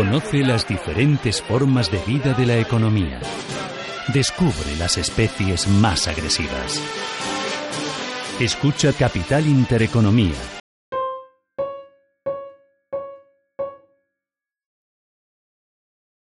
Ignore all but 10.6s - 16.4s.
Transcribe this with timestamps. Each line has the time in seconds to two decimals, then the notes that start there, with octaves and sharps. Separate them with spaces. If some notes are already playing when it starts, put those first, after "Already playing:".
10.92 C5
11.59 C#5
12.26 C#5
12.93 C#5
13.59 C#5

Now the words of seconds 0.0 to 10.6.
Conoce las diferentes formas de vida de la economía. Descubre las especies más agresivas. Escucha Capital Intereconomía,